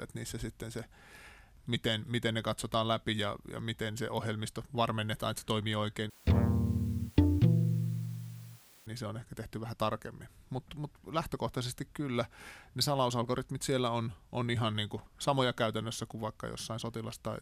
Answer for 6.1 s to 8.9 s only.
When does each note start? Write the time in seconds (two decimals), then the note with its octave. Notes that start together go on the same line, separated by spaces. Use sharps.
6.27 E2 G2 A#2
7.18 F2 D4
7.41 A#2 E3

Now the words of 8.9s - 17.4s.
niin se on ehkä tehty vähän tarkemmin. Mutta mut lähtökohtaisesti kyllä ne salausalgoritmit siellä on, on ihan niin kuin samoja käytännössä kuin vaikka jossain sotilas- tai,